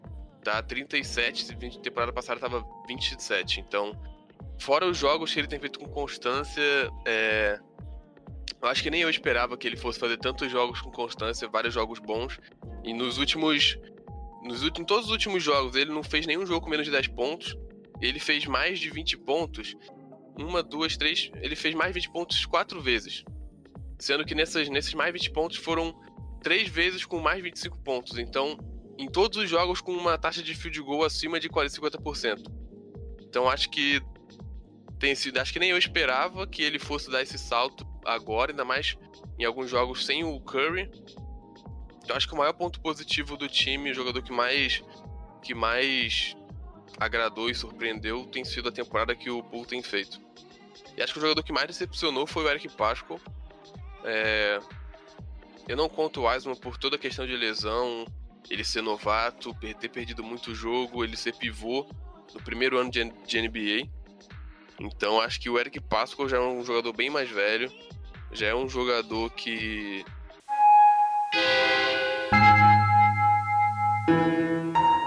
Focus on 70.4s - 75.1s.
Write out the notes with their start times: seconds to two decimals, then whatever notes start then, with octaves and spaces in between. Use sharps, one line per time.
70.49 G#5
71.34 E4 G4 G#4 C5 F#6
72.32 G#2 G#5 E6 C7
74.08 E3
74.75 A#5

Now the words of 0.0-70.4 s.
tá 37. Temporada passada tava 27. Então, fora os jogos que ele tem feito com constância, é, eu acho que nem eu esperava que ele fosse fazer tantos jogos com constância, vários jogos bons. E nos últimos. Nos últimos, em todos os últimos jogos, ele não fez nenhum jogo com menos de 10 pontos. Ele fez mais de 20 pontos. Uma, duas, três. Ele fez mais de 20 pontos quatro vezes. Sendo que nessas, nesses mais 20 pontos foram três vezes com mais 25 pontos. Então, em todos os jogos com uma taxa de field goal acima de 40, 50%. Então acho que tem sido. Acho que nem eu esperava que ele fosse dar esse salto agora, ainda mais em alguns jogos sem o Curry. Eu acho que o maior ponto positivo do time, o jogador que mais que mais agradou e surpreendeu tem sido a temporada que o Bull tem feito. E acho que o jogador que mais decepcionou foi o Eric Pascal. É... Eu não conto o Wiseman por toda a questão de lesão, ele ser novato, ter perdido muito jogo, ele ser pivô no primeiro ano de, NBA. Então acho que o Eric Pascal já é um jogador bem mais velho, já é um jogador que